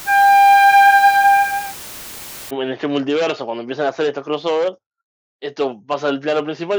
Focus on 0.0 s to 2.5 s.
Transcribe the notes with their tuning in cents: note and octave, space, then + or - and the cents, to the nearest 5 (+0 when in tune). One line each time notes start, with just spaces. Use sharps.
G5 +30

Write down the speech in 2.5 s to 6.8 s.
en este multiverso, cuando empiezan a hacer estos crossovers, esto pasa al plano principal